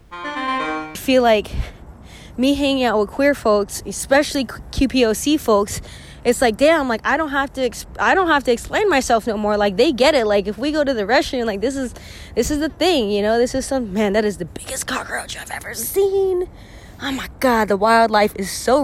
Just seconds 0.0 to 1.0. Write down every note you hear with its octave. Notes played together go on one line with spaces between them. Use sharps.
F3
D4
C4
C4
D#3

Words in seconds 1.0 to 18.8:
feel like me hanging out with queer folks, especially QPOC folks, it's like damn like i don't have to exp- i don't have to explain myself no more. Like they get it. Like if we go to the restaurant like this is this is the thing you know? This is some man that is the biggest cockroach i've ever seen. Oh my god the wildlife is so